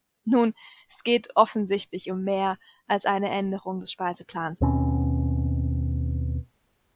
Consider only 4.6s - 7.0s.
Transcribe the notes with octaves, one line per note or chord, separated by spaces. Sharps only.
D#2 B2 C4 C#4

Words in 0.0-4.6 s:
Nun, es geht offensichtlich um mehr als eine Änderung des Speiseplans